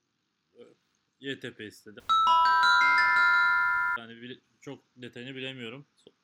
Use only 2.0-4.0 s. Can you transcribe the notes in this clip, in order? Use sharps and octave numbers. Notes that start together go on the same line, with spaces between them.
E6
B5
G6
F6
C7
A6
F6
F6